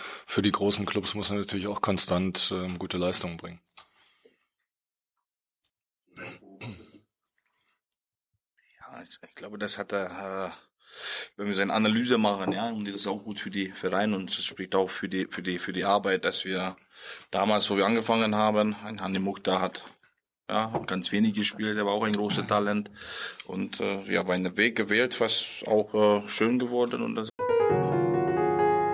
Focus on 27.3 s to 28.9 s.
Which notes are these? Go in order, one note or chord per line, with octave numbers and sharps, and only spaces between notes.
B4
A#4
G#4
D#2 C#3 F#3 A#3 C#4 F#4
F#4
F4
F#4
F#4
G#4
G#4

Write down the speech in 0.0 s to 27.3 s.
für die großen Clubs, muss man natürlich auch konstant äh, gute Leistungen bringen. Ich glaube, das hat er, äh, wenn wir seine Analyse machen, ja, und das ist auch gut für die Vereine und das spricht auch für die für die für die Arbeit, dass wir damals, wo wir angefangen haben, ein Hanni da hat ja, ganz wenig gespielt, er war auch ein großes Talent. Und äh, ja, bei einem Weg gewählt, was auch äh, schön geworden und das ist